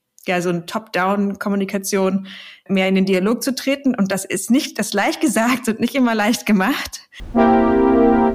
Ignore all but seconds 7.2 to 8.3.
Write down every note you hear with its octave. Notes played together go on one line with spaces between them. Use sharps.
A#3 C4 E4 G4 A#4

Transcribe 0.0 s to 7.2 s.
ja, so ein Top-Down-Kommunikation mehr in den Dialog zu treten. Und das ist nicht das leicht gesagt und nicht immer leicht gemacht.